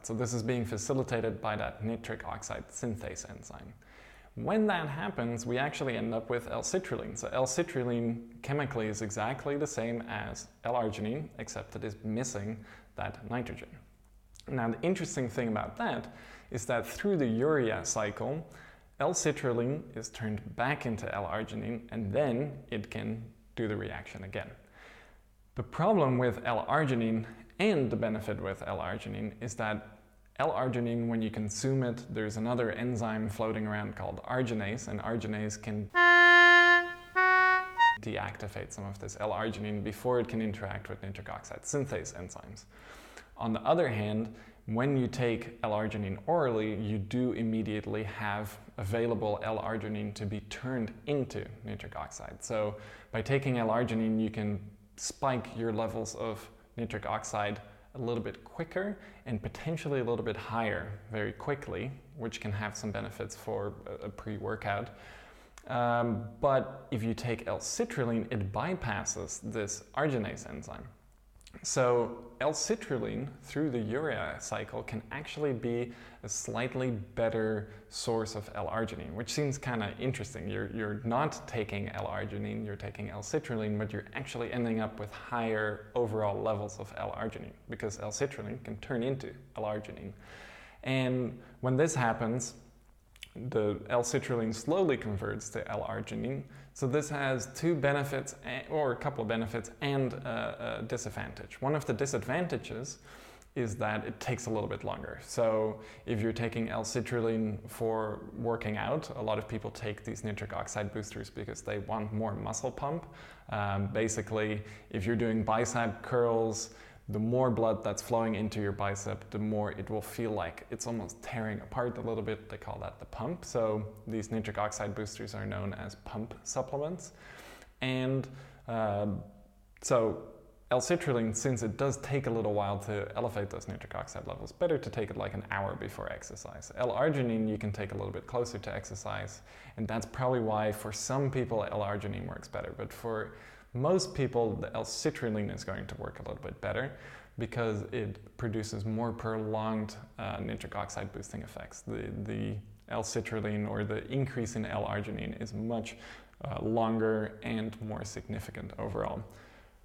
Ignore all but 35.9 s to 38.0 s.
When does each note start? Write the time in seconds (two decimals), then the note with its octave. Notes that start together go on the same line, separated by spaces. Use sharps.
35.96 F4
37.16 F#4
37.79 A#5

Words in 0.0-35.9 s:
So this is being facilitated by that nitric oxide synthase enzyme. When that happens, we actually end up with L-citrulline. So L-citrulline chemically is exactly the same as L-arginine, except it is missing that nitrogen. Now the interesting thing about that is that through the urea cycle, L-citrulline is turned back into L-arginine and then it can do the reaction again. The problem with L-arginine and the benefit with L-arginine is that L-arginine, when you consume it, there's another enzyme floating around called arginase, and arginase can